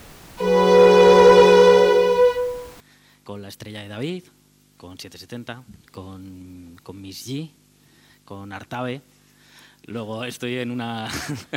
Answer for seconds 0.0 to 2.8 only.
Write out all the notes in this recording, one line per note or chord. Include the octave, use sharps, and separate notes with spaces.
F#3 G#4 B4